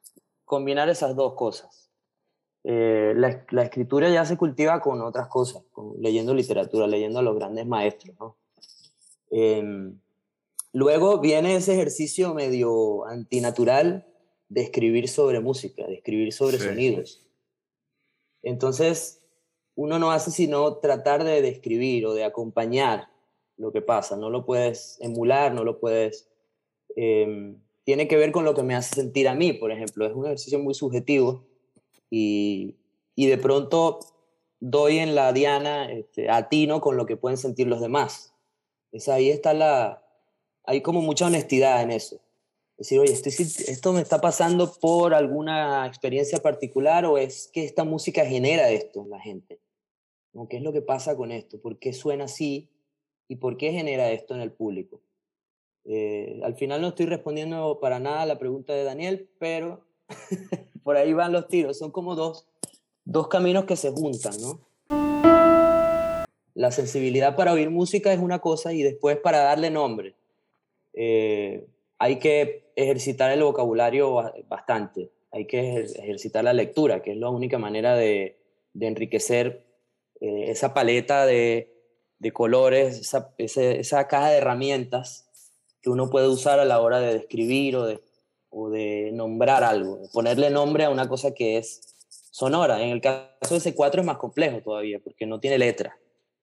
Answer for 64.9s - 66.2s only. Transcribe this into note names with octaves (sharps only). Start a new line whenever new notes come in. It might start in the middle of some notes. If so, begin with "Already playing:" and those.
Already playing: D4
E4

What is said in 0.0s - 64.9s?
combinar esas dos cosas. Eh, la, la, escritura ya se cultiva con otras cosas, leyendo literatura, leyendo a los grandes maestros. ¿no? Eh, luego viene ese ejercicio medio antinatural de escribir sobre música, de escribir sobre sí. sonidos. Entonces, uno no hace sino tratar de describir o de acompañar lo que pasa. No lo puedes emular, no lo puedes... Eh, tiene que ver con lo que me hace sentir a mí, por ejemplo. Es un ejercicio muy subjetivo y, y de pronto doy en la diana este, atino con lo que pueden sentir los demás. Es ahí está la... Hay como mucha honestidad en eso. Es decir, oye, estoy, esto me está pasando por alguna experiencia particular o es que esta música genera esto en la gente. ¿Qué es lo que pasa con esto? ¿Por qué suena así? ¿Y por qué genera esto en el público? Eh, al final no estoy respondiendo para nada a la pregunta de Daniel, pero por ahí van los tiros. Son como dos, dos caminos que se juntan, ¿no?